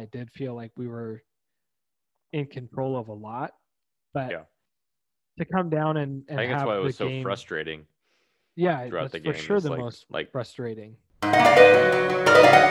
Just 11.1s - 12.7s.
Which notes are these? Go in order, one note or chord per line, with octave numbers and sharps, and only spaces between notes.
G#2
D#5 F#5
A#3
D5 F5
G#2 B4 D#5
F#3
F#3
F#3
G#2 A#4 D5
B4 D#5
F#3 D5 F5
D#5 F#5